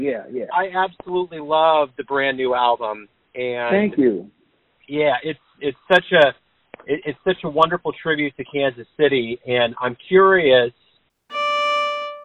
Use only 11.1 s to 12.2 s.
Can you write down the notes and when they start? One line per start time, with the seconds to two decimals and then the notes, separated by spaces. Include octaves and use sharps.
11.32 D5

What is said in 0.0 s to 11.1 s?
Yeah, yeah. I absolutely love the brand new album, and thank you. Yeah, it's it's such a it, it's such a wonderful tribute to Kansas City, and I'm curious